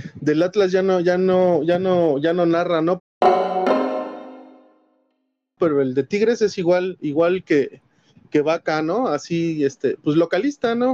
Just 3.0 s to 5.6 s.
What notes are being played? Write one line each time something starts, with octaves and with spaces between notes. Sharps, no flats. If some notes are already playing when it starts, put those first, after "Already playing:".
F#3 G3 F#4
C4 D#4 C5